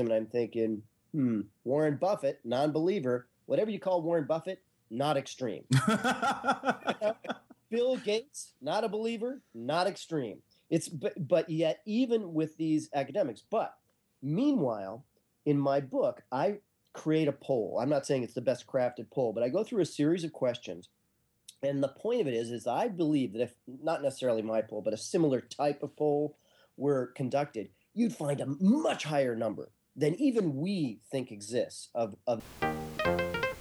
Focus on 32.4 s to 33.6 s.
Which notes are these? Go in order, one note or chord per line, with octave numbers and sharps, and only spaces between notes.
D#2 D#3 G4
D#5
F2 F3 C5
C5
A#4
C5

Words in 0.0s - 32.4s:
And I'm thinking, hmm, Warren Buffett, non believer, whatever you call Warren Buffett, not extreme. Bill Gates, not a believer, not extreme. It's but, but yet even with these academics. But meanwhile, in my book, I create a poll. I'm not saying it's the best crafted poll, but I go through a series of questions. And the point of it is, is I believe that if not necessarily my poll, but a similar type of poll were conducted, you'd find a much higher number than even we think exists of, of